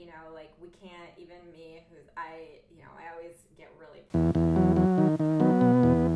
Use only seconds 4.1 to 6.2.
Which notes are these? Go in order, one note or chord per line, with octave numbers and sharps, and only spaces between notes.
E2
E2
F#3
F#3
D#3
D#3
F#3 B3
B2
E2